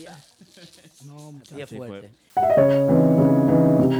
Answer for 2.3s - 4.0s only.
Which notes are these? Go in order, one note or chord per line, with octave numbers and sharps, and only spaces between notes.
F#5
E5
D#5
C#3 C#5
E3 C4 D#4
C#3
E3 C4 D#4
C3